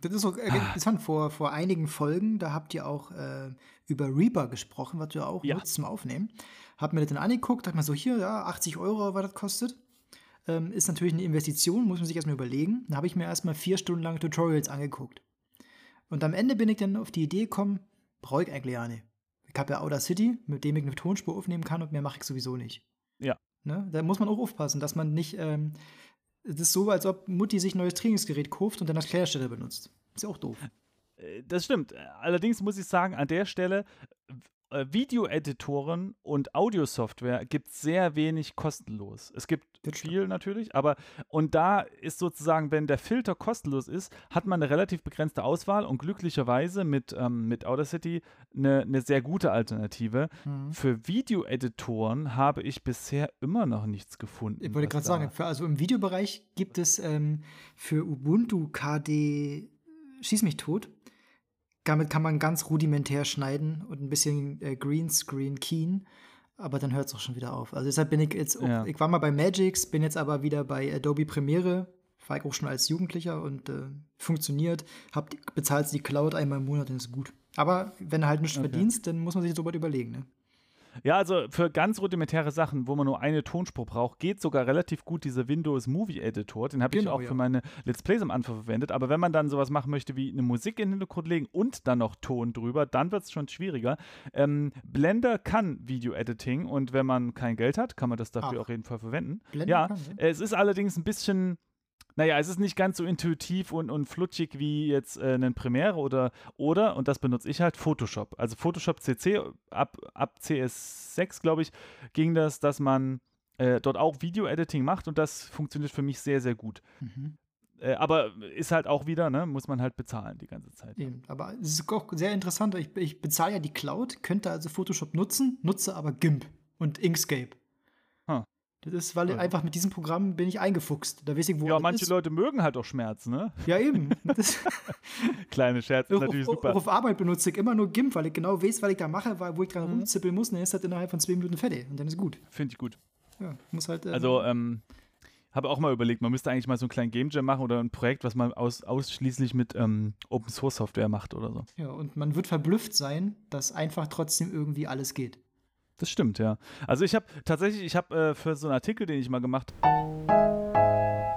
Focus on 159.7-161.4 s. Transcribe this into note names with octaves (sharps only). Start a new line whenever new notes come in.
D#3 F#5 A5
G#3 E5 G#5
G#2 E5 G#5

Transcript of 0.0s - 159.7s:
Das ist so äh, interessant. Vor, vor einigen Folgen, da habt ihr auch äh, über Reaper gesprochen, was du ja auch ja. nutzt zum Aufnehmen. Hab mir das dann angeguckt, dachte mir so, hier, ja, 80 Euro, was das kostet ähm, ist natürlich eine Investition, muss man sich erstmal überlegen. Da habe ich mir erstmal vier Stunden lang Tutorials angeguckt. Und am Ende bin ich dann auf die Idee gekommen, brauche ich eigentlich ja nicht. Ich habe ja Outer City, mit dem ich eine Tonspur aufnehmen kann und mehr mache ich sowieso nicht. Ja. Ne? Da muss man auch aufpassen, dass man nicht, ähm, das ist so, als ob Mutti sich ein neues Trainingsgerät kauft und dann als Klärstelle benutzt. Ist ja auch doof. Äh, das stimmt. Allerdings muss ich sagen, an der Stelle, Video-Editoren und Audiosoftware gibt es sehr wenig kostenlos. Es gibt viel natürlich, aber und da ist sozusagen, wenn der Filter kostenlos ist, hat man eine relativ begrenzte Auswahl und glücklicherweise mit, ähm, mit Audacity eine, eine sehr gute Alternative. Mhm. Für Video-Editoren habe ich bisher immer noch nichts gefunden. Ich wollte gerade sagen, für, also im Videobereich gibt es ähm, für Ubuntu KD Schieß mich tot damit kann man ganz rudimentär schneiden und ein bisschen äh, Greenscreen keen, aber dann hört es auch schon wieder auf. Also deshalb bin ich jetzt, auch, ja. ich war mal bei Magix, bin jetzt aber wieder bei Adobe Premiere, war ich auch schon als Jugendlicher und äh, funktioniert. Hab, bezahlst die Cloud einmal im Monat, dann ist gut. Aber wenn du halt nichts okay. verdienst, dann muss man sich so weit überlegen, ne? Ja, also für ganz rudimentäre Sachen, wo man nur eine Tonspur braucht, geht sogar relativ gut dieser Windows Movie Editor. Den habe genau, ich auch ja. für meine Let's Plays am Anfang verwendet. Aber wenn man dann sowas machen möchte wie eine Musik in den Hintergrund legen und dann noch Ton drüber, dann wird es schon schwieriger. Ähm, Blender kann Video-Editing und wenn man kein Geld hat, kann man das dafür Ach. auf jeden Fall verwenden. Blender ja, kann, ja, es ist allerdings ein bisschen naja, es ist nicht ganz so intuitiv und, und flutschig wie jetzt äh, ein Premiere oder, oder, und das benutze ich halt, Photoshop. Also Photoshop CC, ab, ab CS6, glaube ich, ging das, dass man äh, dort auch Video-Editing macht und das funktioniert für mich sehr, sehr gut. Mhm. Äh, aber ist halt auch wieder, ne, muss man halt bezahlen die ganze Zeit. Eben, aber es ist auch sehr interessant. Ich, ich bezahle ja die Cloud, könnte also Photoshop nutzen, nutze aber GIMP und Inkscape. Das ist, weil ja. einfach mit diesem Programm bin ich eingefuchst. Da weiß ich, wo Ja, manche ist. Leute mögen halt auch Schmerz, ne? Ja, eben. Kleine Scherz ist natürlich auf, super. Auch auf Arbeit benutze ich immer nur GIMP, weil ich genau weiß, was ich da mache, wo ich dran mhm. rumzippeln muss. Und dann ist das innerhalb von zwei Minuten fertig. Und dann ist gut. Finde ich gut. Ja, muss halt. Ähm, also, ähm, habe auch mal überlegt, man müsste eigentlich mal so einen kleinen Game Jam machen oder ein Projekt, was man aus, ausschließlich mit ähm, Open Source Software macht oder so. Ja, und man wird verblüfft sein, dass einfach trotzdem irgendwie alles geht. Das stimmt, ja. Also ich habe tatsächlich, ich habe äh, für so einen Artikel, den ich mal gemacht